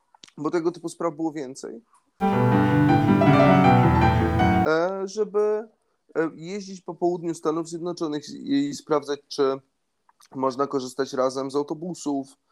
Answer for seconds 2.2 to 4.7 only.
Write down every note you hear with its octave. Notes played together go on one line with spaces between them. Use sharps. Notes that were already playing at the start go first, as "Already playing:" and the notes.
Already playing: G3 A3 G5
B2
G2
D3
A2 G5
G3
E5
C#3 F#5
D5
E5
F#3
F#5
B2 G5
E2
A5
A2 G5
A2
F#2 F#5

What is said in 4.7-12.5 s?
żeby jeździć po południu Stanów Zjednoczonych i sprawdzać, czy można korzystać razem z autobusów,